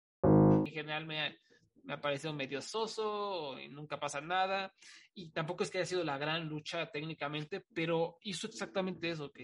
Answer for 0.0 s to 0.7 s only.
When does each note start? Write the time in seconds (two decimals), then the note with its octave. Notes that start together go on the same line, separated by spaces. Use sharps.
0.24 G#1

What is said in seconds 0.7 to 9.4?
en general me, me ha parecido medio soso y nunca pasa nada. Y tampoco es que haya sido la gran lucha técnicamente, pero hizo exactamente eso que